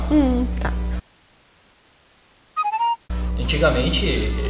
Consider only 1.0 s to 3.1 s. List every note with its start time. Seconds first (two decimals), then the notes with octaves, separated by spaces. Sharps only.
2.57 D#6
2.64 G#5
2.72 A5
2.79 A#5